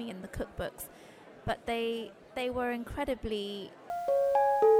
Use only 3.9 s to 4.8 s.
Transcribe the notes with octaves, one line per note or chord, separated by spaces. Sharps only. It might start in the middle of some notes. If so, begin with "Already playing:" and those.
Already playing: F5
C#5
G#5
A4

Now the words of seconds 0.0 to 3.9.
me in the cookbooks, but they they were incredibly